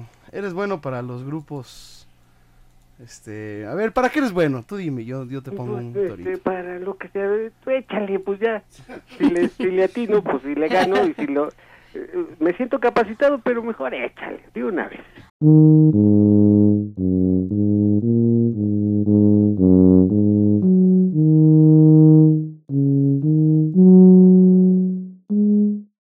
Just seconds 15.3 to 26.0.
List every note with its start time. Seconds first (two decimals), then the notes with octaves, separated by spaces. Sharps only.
15.42 D#3
15.94 G#2
16.98 F#2
17.51 G#2
18.02 A#2
18.55 G#2
19.06 G#2
19.58 F#2
20.10 G#2
20.62 F#3
21.14 D#3
22.70 C#3
23.23 D#3
23.75 F#3
25.30 G#3